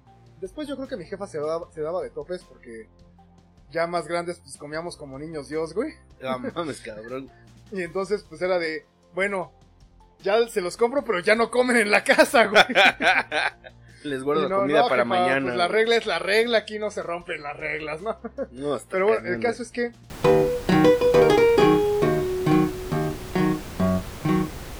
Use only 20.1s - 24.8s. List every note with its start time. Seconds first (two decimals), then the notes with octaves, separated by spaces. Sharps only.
20.24 D#2 B4
20.69 D#3 F#3
20.84 B4
21.01 B4
21.14 D#2 B4
21.22 A#4
21.30 G#4
21.38 A#4
21.58 D#3 F#3 G#4
22.02 D#2 F#4
22.46 D#3 F#3
22.92 D#2
23.35 D#3 F#3
23.80 F#2
24.25 D#3 F#3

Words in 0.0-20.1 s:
Después yo creo que mi jefa se daba, se daba de topes porque ya más grandes pues comíamos como niños Dios, güey. Ah, mames, cabrón. Y entonces pues era de, bueno, ya se los compro pero ya no comen en la casa, güey. Les guardo no, comida no, para jefa, mañana. Pues la regla es la regla, aquí no se rompen las reglas, ¿no? No, está Pero bueno, el caso es que